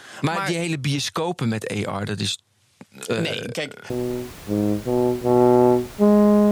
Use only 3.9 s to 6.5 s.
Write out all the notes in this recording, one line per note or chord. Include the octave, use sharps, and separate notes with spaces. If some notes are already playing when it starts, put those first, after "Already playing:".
Already playing: B2
G#2
B2
B2
G#3